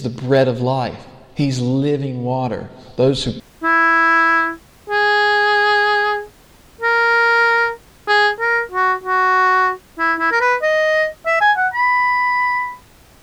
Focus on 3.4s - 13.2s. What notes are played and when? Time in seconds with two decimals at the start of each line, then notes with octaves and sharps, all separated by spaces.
3.63 E4
4.90 G#4
6.81 A#4
8.08 G#4
8.39 A#4
8.71 F#4
9.04 F#4
9.99 E4
10.19 E4
10.32 A#4
10.40 B4
10.62 D#5
11.26 E5
11.41 G#5
11.57 F#5
11.74 B5